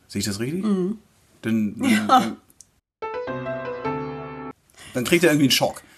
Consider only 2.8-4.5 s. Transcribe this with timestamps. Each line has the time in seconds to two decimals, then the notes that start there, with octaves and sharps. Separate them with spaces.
3.02 A4
3.14 B4
3.27 C2 B2 C5
3.46 E5
3.65 B4
3.84 D2 C3 A4